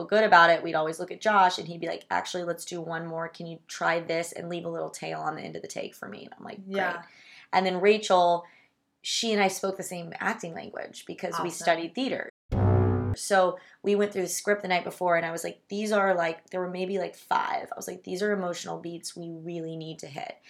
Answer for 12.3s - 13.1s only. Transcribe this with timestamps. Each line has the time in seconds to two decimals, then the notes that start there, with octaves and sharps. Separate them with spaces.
12.52 B1 G2 C3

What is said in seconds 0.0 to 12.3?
good about it. We'd always look at Josh, and he'd be like, actually, let's do one more. Can you try this and leave a little tail on the end of the take for me? And I'm like, great. Yeah. And then Rachel, she and I spoke the same acting language because we studied theater.